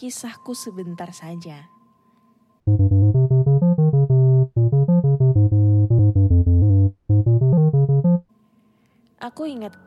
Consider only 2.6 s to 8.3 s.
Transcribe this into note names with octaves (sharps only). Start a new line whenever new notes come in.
G#2
G2
G2
G#2
C3
C3
C#3
F3
D#3
C#3
C3
A#2
C#3
F3
C#3
C3
G#2
G#2
A#2
G#2
G2
F2
F2
G#2
G2
G#2
A#2
C3
F3
D#3
C#3
C#3
F3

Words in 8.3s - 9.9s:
Aku ingat